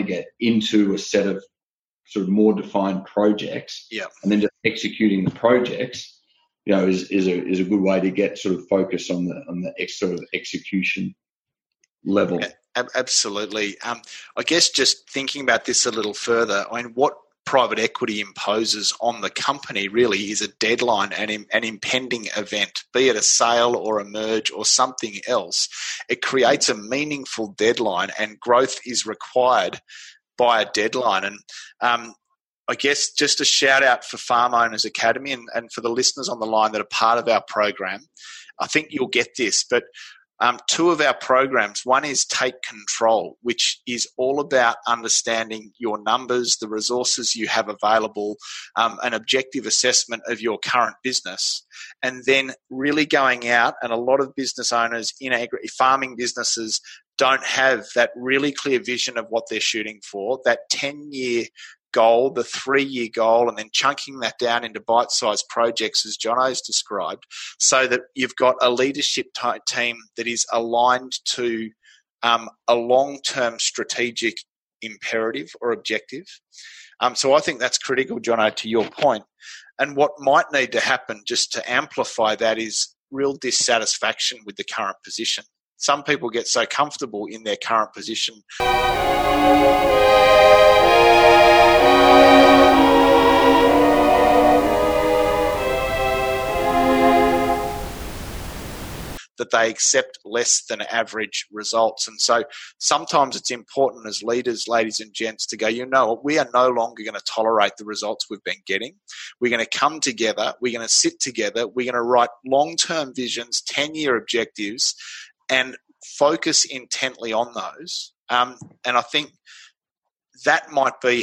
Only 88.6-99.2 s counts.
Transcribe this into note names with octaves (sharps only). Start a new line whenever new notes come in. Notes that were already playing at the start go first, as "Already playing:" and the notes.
Already playing: F#4 B4 D#5 G5
D4 F4 G#4 C#5 F#5
G#4 C5 D#5 G5
F4 A#4 D#5 G#5
C#4 F#4 B4 D#5 G5
C#4 E4 G4 A#4
A#3 D4 F#4 B4 D#5
D#4 G#4 B4 D5
G4 C5 E5
C4 F4 G#4